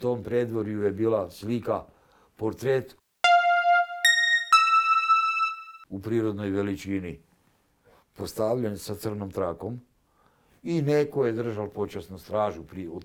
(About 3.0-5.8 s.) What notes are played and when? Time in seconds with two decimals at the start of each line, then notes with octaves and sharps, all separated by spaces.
3.24 F5
4.05 A#6
4.52 E6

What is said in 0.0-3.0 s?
tom predvorju je bila slika, portret